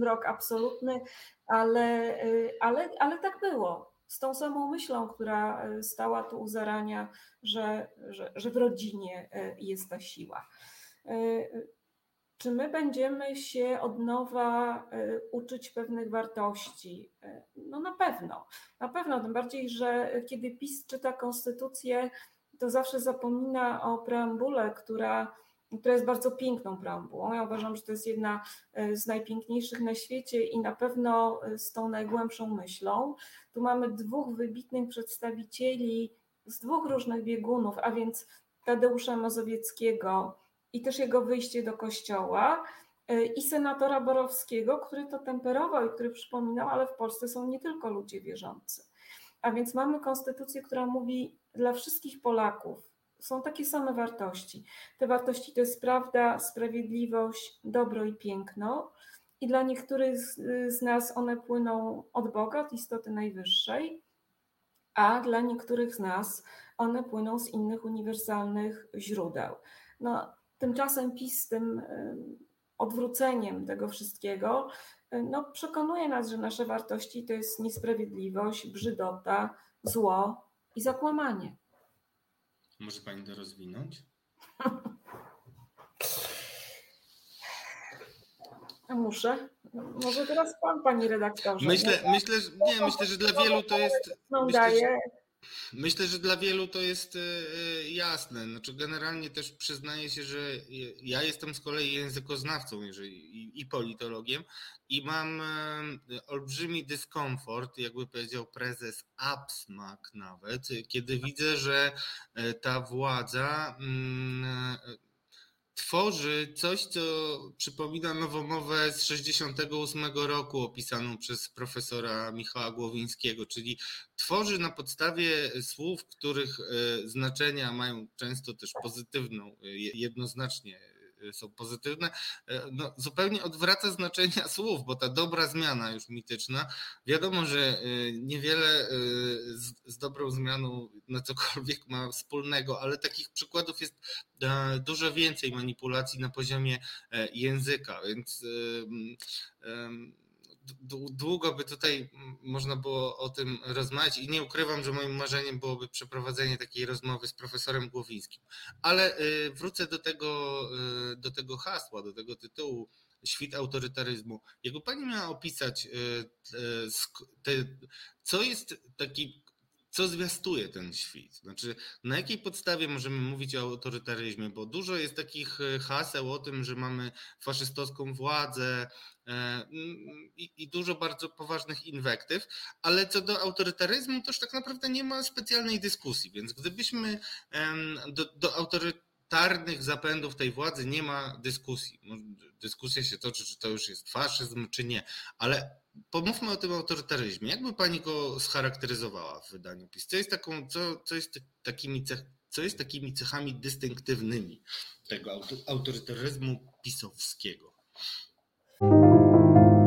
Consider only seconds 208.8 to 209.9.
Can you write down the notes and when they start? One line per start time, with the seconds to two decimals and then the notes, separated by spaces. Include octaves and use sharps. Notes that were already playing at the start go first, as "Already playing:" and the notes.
Already playing: G#2 G4
208.91 D#3 D#4
209.02 F4
209.12 G#2 E4
209.33 D#3 E4
209.55 G#2 F4